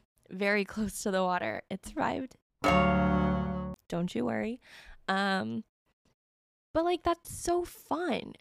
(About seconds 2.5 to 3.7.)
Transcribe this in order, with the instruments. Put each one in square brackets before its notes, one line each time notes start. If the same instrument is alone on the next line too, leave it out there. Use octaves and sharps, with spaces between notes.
[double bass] D2 F#3 [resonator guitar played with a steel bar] G2 C#5 F5